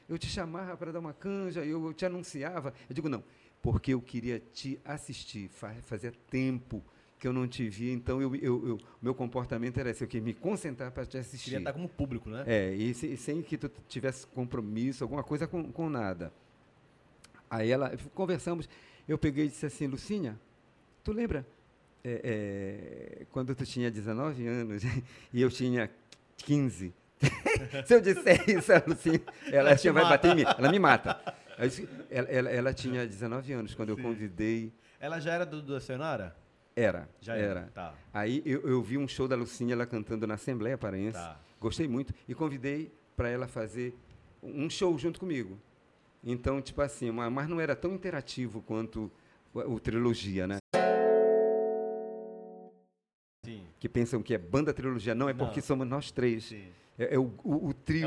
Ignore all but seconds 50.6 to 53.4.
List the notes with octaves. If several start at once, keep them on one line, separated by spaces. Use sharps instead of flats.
F#3 A3 C4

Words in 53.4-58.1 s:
Sim. Que pensam que é banda Trilogia. Não, é Não. porque somos nós três. Sim. É, é o, o- o trio.